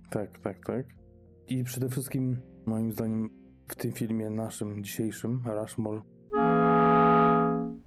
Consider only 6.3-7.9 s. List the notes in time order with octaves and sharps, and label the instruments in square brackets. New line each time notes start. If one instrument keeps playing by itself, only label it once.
[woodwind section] E3 A#3 C#4 G#4